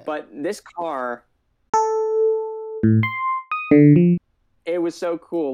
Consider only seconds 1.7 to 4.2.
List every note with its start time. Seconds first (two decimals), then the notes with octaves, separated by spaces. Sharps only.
1.74 A4
2.83 A2
3.03 C6
3.51 D#6
3.71 D3
3.96 F3